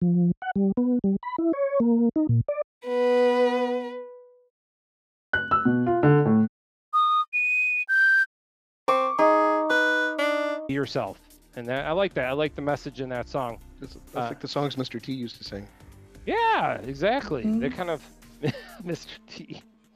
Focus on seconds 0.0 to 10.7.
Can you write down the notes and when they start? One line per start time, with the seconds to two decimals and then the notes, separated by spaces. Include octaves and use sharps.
0.02 F3
0.42 F#5
0.56 G3
0.77 B3
1.04 G3
1.23 B5
1.38 E4
1.53 C#5
1.80 A#3
2.16 D#4
2.29 A#2
2.48 D5
2.86 B3 B4
5.33 F#6
5.51 E6
5.65 B2
5.86 F4
6.03 D3
6.25 A2
6.93 D#6
7.33 D#7
7.89 G6
8.88 C4 C#6 D6
9.19 D#4 G#4
9.70 B4 D#6
10.19 D4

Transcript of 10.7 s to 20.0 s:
yourself, and that, I like that. I like the message in that song. That's, that's Uh, like the songs Mr. T used to sing. Yeah, exactly. They're kind of Mr. T.